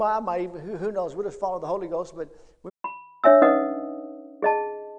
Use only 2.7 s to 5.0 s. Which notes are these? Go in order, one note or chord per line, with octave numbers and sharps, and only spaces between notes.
B5
D4 C#5 E5 G#5 E6
C#4 D#4 B4 D#5 F#5 D#6
G#4 D#5 A5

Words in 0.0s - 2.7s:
might, I might even, who, who knows, we'll just follow the Holy Ghost, but we